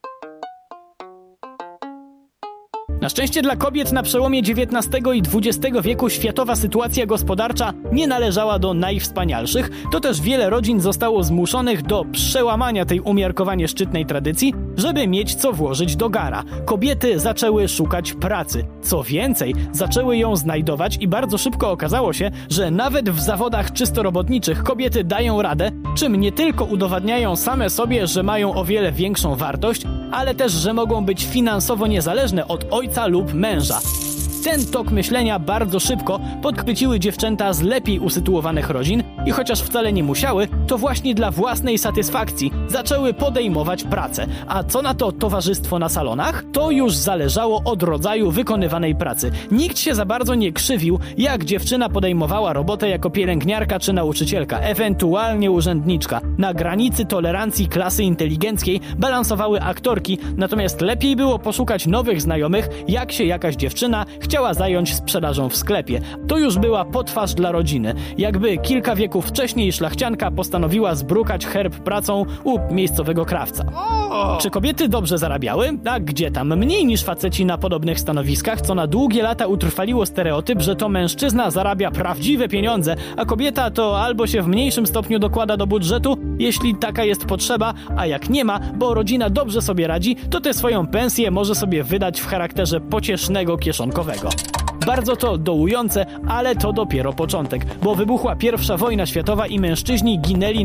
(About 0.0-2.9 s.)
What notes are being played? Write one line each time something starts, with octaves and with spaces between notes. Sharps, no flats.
C5
D#3
F#5
F4
F#3
C4
F3
C#4
G#4
A4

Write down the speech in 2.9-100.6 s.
Na szczęście dla kobiet na przełomie XIX i XX wieku światowa sytuacja gospodarcza nie należała do najwspanialszych, to też wiele rodzin zostało zmuszonych do przełamania tej umiarkowanie szczytnej tradycji, żeby mieć co włożyć do gara. Kobiety zaczęły szukać pracy. Co więcej, zaczęły ją znajdować i bardzo szybko okazało się, że nawet w zawodach czysto robotniczych kobiety dają radę, czym nie tylko udowadniają same sobie, że mają o wiele większą wartość, ale też, że mogą być finansowo niezależne od ojca lub męża. Ten tok myślenia bardzo szybko podchwyciły dziewczęta z lepiej usytuowanych rodzin i chociaż wcale nie musiały, to właśnie dla własnej satysfakcji zaczęły podejmować pracę. A co na to towarzystwo na salonach? To już zależało od rodzaju wykonywanej pracy. Nikt się za bardzo nie krzywił, jak dziewczyna podejmowała robotę jako pielęgniarka czy nauczycielka, ewentualnie urzędniczka. Na granicy tolerancji klasy inteligenckiej balansowały aktorki, natomiast lepiej było poszukać nowych znajomych, jak się jakaś dziewczyna chciała zająć sprzedażą w sklepie. To już była potwarz dla rodziny. Jakby kilka wieków wcześniej szlachcianka postanowiła zbrukać herb pracą u miejscowego krawca. Czy kobiety dobrze zarabiały? A gdzie tam? Mniej niż faceci na podobnych stanowiskach, co na długie lata utrwaliło stereotyp, że to mężczyzna zarabia prawdziwe pieniądze, a kobieta to albo się w mniejszym stopniu dokłada do budżetu, jeśli taka jest potrzeba, a jak nie ma, bo rodzina dobrze sobie radzi, to tę swoją pensję może sobie wydać w charakterze pociesznego kieszonkowego. 거. Bardzo to dołujące, ale to dopiero początek, bo wybuchła pierwsza wojna światowa i mężczyźni ginęli